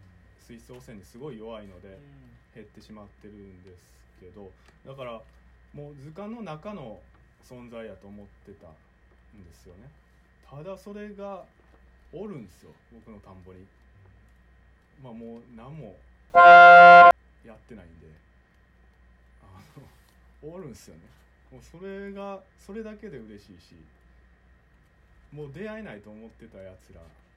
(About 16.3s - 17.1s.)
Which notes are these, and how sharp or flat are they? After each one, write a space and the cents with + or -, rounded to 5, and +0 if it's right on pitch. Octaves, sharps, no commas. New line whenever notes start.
C5 +0 F5 +0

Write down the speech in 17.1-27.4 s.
やってないんで。あのおるんですよね。もうそれがそれだけで嬉しいしもう出会えないと思ってたやつらやっ